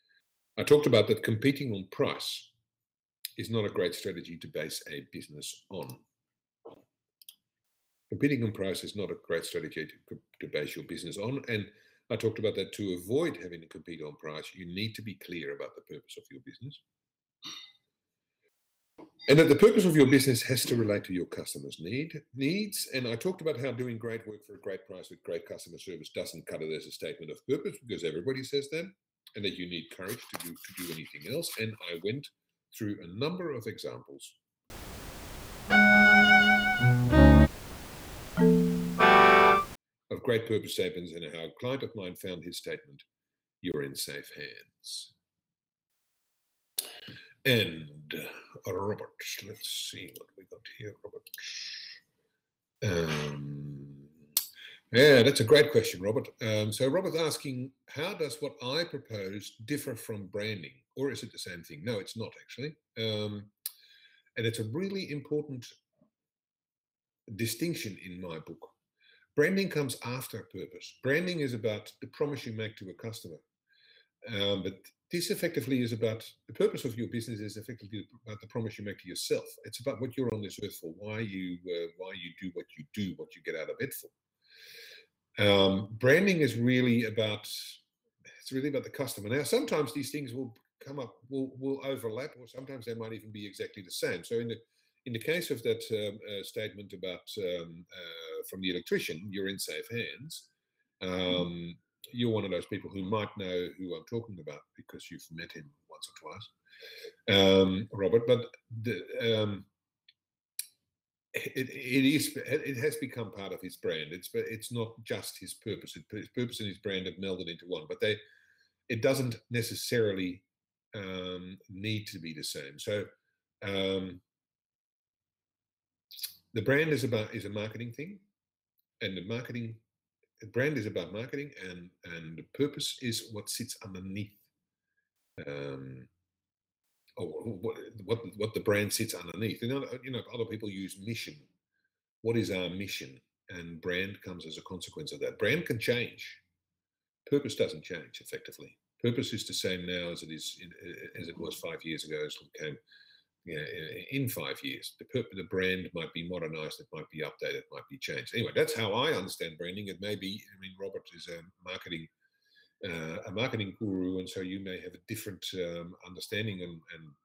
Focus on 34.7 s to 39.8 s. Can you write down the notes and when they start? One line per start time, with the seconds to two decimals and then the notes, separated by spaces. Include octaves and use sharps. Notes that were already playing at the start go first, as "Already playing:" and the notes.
35.71 G#3 F#5
36.80 B2
37.11 D2 C#4 D#4
38.37 F3 B3 A4
39.00 B2 G3 A3 D6